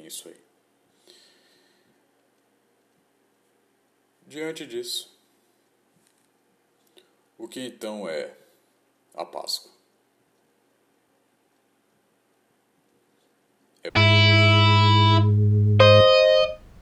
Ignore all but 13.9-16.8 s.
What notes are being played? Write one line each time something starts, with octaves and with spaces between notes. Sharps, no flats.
G#2 E4
C5 D#5